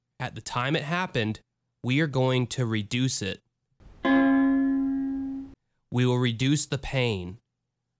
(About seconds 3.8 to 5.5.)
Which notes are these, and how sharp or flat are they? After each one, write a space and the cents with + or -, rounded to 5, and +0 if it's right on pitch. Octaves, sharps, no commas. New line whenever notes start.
C#4 -40 F4 -30